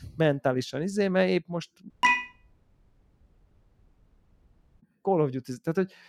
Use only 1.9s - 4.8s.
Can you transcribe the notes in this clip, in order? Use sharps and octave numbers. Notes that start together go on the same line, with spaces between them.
B5 B6 D#7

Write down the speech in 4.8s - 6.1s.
Call of Duty, tehát hogy